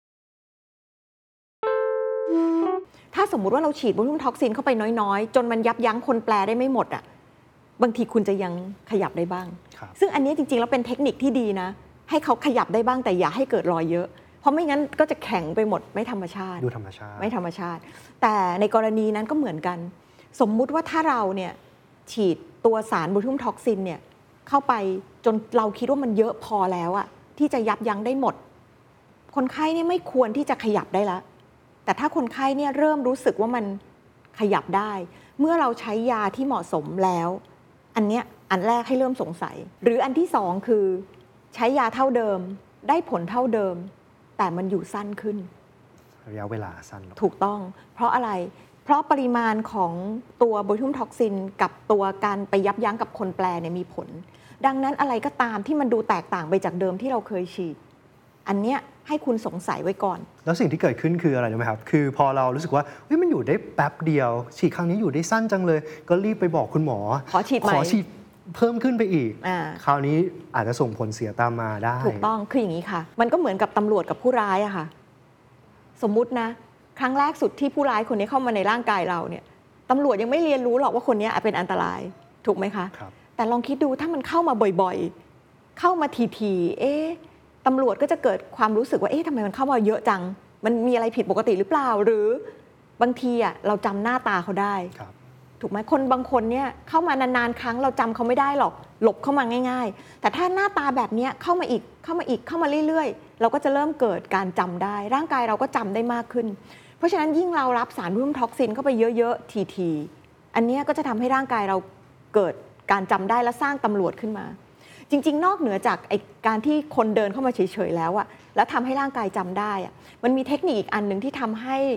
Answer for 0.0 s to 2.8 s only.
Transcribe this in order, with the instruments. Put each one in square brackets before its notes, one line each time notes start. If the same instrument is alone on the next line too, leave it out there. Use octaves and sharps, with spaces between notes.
[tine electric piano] A4 C5
[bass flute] E4
[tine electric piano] F#4 G4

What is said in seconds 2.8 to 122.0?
ถ้าสมมุติว่าเราฉีด botulinum toxin เข้าไป น้อยๆ จนมันยับยั้งคนแปลได้ไม่หมดอะบางทีคุณจะยังขยับได้บ้างครับ ซึ่งอันนี้จริงๆแล้วเป็นเทคนิคที่ดีนะให้เขาขยับได้บ้างแต่อย่าให้เกิดรอยเยอะเพราะไม่งั้นก็จะแข็งไปหมดไม่ธรรมชาติ ดูธรรมชาติ ไม่ธรรมชาติแต่ในกรณีนั้นก็เหมือนกันสมมุติว่าถ้าเราเนี่ย ฉีดตัวสาร botulinum toxin เนี่ย เข้าไปจนเราคิดว่ามันเยอะพอแล้วอะที่จะยับยั้งได้หมดคนไข้เนี่ยไม่ควรที่จะขยับได้ละแต่ถ้าคนไข้เนี่ยเริ่มรู้สึกว่ามันขยับได้เมื่อเราใช้ยาที่เหมาะสมแล้วอันเนี้ยอันแรกให้เริ่มสงสัย หรืออันที่สองคือใช้ยาเท่าเดิมได้ผลเท่าเดิมแต่มันอยู่สั้นขึ้นระยะเวลาสั้นลงถูกต้องเพราะอะไรเพราะปริมาณของ ตัว botulinum toxin กับตัวการไปยับยั้งกับคนแปลเนี่ยมีผล ดังนั้นอะไรก็ตามที่มันดูแตกต่างไปจากเดิมที่เราเคยฉีดอันเนี้ยให้คุณสงสัยไว้ก่อน แล้วสิ่งที่เกิดขึ้นคืออะไรรู้ไหมครับ คือพอเรารู้สึกว่าเฮ้ยมันอยู่ได้แป๊บเดียว ฉีดครั้งนี้อยู่ได้สั้นจังเลย ก็รีบไปบอกคุณหมอขอฉีดใหม่ขอฉีดเพิ่มขึ้นไปอีกอ่าคราวนี้อาจจะส่งผลเสียตามมาได้ ถูกต้องคืออย่างนี้ค่ะ มันก็เหมือนกับตำรวจกับผู้ร้ายอะค่ะสมมุตินะครั้งแรกสุดที่ผู้ร้ายคนนี้เข้ามาในร่างกายเราเนี่ยตำรวจยังไม่เรียนรู้หรอกว่าคนนี้อาจเป็นอันตรายถูกไหมคะครับแต่ลองคิดดูถ้ามันเข้ามาบ่อยๆ เข้ามาทีๆเอ๊ะตำรวจก็จะเกิดความรู้สึกว่า เอ๊ะทำไมมันเข้ามาเยอะจังมันมีอะไรผิดปกติหรือเปล่า หรือบางทีอะเราจำหน้าตาเขาได้ครับถูกไหมคนบางคนเนี่ยเข้ามานานๆ ครั้งเราจำเขาไม่ได้หรอก หลบเข้ามาง่าย ๆ แต่ถ้าหน้าตาแบบเนี้ยเข้ามาอีก เข้ามาอีก เข้ามาเรื่อยๆ เราก็จะเริ่มเกิดการจำได้ ร่างกายเราก็จำได้มากขึ้นเพราะฉะนั้นยิ่งเรารับสารร่วมท็อกซินเข้าไปเยอะๆ ทีๆ อันเนี้ยก็จะทำให้ร่างกายเราเกิดการจำได้และสร้างตำรวจขึ้นมาจริง ๆ นอกเหนือจากไอการที่คนเดินเข้ามาเฉยๆแล้วอะแล้วทำให้ร่างกายจำได้อะมันมีเทคนิคอีกอันหนึ่งที่ทำให้